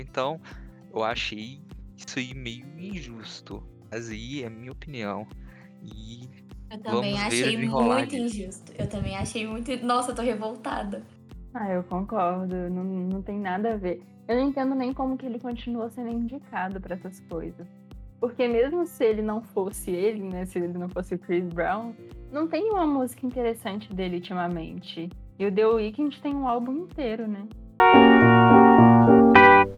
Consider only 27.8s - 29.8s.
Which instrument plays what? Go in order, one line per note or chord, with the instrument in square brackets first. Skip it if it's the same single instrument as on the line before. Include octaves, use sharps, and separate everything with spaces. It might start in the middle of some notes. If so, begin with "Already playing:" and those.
Already playing: [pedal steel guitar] F#4 A#4
[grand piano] A#3 C#4 G4
A#2
A#3 C#4 G4
A#2
A#3 C#4 G4
[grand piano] G2 [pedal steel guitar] G4 B4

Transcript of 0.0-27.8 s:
Então, eu achei isso aí meio injusto. Mas aí é a minha opinião. E eu também achei muito injusto. Eu também achei muito. Nossa, eu tô revoltada. Ah, eu concordo. Não, não tem nada a ver. Eu não entendo nem como que ele continua sendo indicado para essas coisas. Porque mesmo se ele não fosse ele, né? Se ele não fosse o Chris Brown, não tem uma música interessante dele ultimamente. E o The Weeknd tem um álbum inteiro, né?